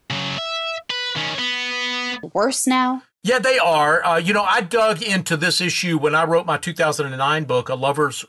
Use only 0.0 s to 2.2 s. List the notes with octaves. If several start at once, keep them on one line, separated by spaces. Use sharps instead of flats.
C#3 F#3
E5
B4
D#3 C#4
B3